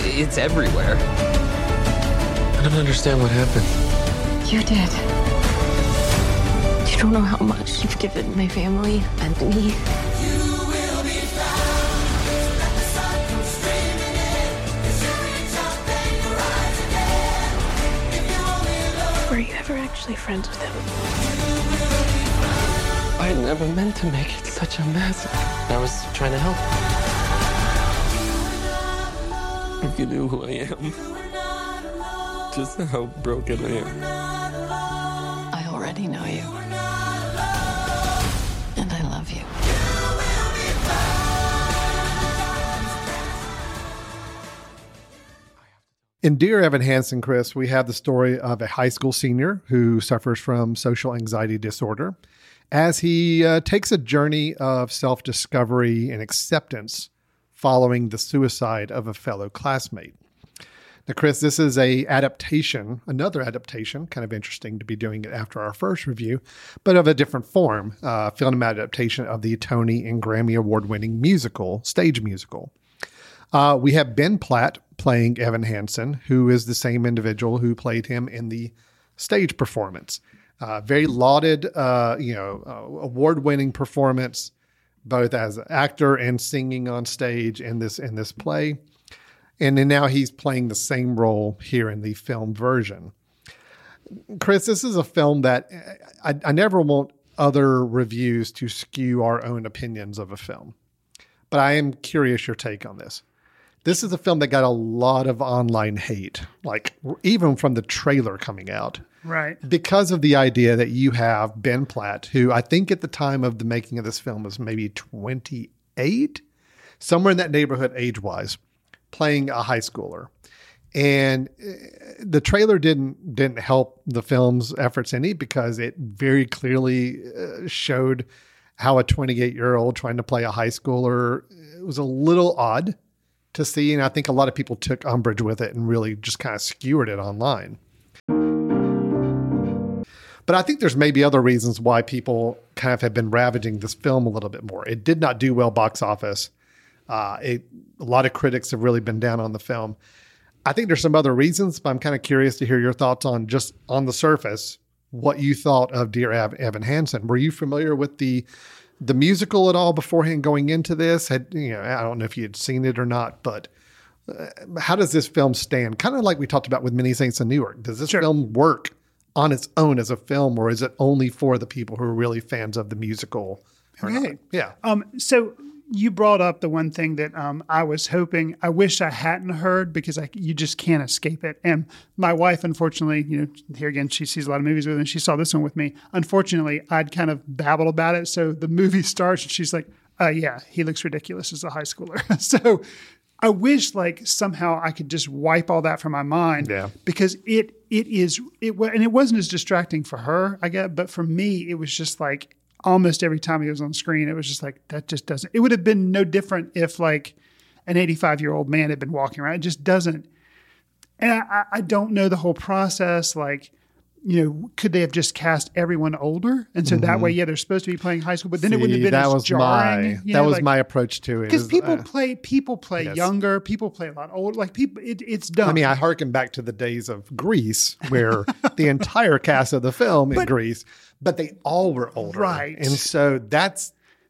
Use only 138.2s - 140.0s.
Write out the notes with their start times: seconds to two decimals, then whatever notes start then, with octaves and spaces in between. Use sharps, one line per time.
138.28 D#3 A#3 D#4 A#4
138.69 C3 G3 A#3 D4
139.11 C2 C3 G3 D4
139.51 G2 D3 G3 A#3